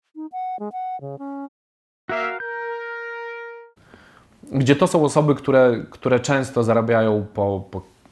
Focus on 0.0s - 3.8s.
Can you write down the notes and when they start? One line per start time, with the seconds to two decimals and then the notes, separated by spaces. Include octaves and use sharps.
0.16 D#4
0.32 F#5
0.59 G#3
0.72 F#5
1.01 C#3
1.19 C#4
2.09 A#3 F#4 A#4 E5 F5
2.40 A#4 G6